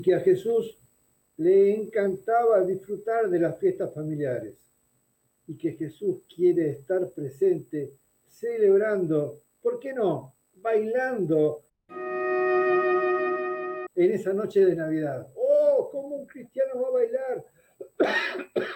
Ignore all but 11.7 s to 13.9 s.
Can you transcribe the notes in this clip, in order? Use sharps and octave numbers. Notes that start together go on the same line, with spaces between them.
F#4 D#5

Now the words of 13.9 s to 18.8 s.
en esa noche de Navidad. ¡Oh, cómo un cristiano va a bailar!